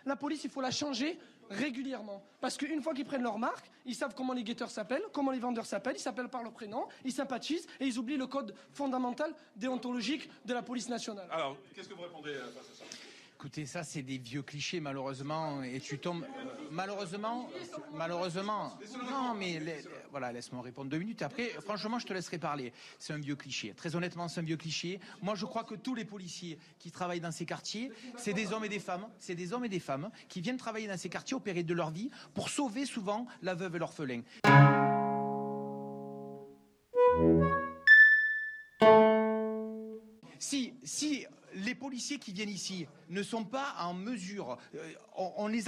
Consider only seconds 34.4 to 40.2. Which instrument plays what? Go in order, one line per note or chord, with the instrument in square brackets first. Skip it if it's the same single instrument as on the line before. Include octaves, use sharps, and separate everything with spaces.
[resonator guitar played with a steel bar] C#3 G#3
[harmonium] B4
E2
C#5
[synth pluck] A6
[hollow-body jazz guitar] A3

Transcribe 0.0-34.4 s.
La police, il faut la changer régulièrement. Parce qu'une fois qu'ils prennent leur marque, ils savent comment les guetteurs s'appellent, comment les vendeurs s'appellent, ils s'appellent par leur prénom, ils sympathisent et ils oublient le code fondamental déontologique de la police nationale. Alors, qu'est-ce que vous répondez face à ça? Écoutez, ça, c'est des vieux clichés, malheureusement, et tu tombes. Malheureusement, malheureusement. Non, mais voilà, laisse-moi répondre deux minutes. Après, franchement, je te laisserai parler. C'est un vieux cliché. Très honnêtement, c'est un vieux cliché. Moi, je crois que tous les policiers qui travaillent dans ces quartiers, c'est des hommes et des femmes. C'est des hommes et des femmes qui viennent travailler dans ces quartiers au péril de leur vie pour sauver souvent la veuve et l'orphelin.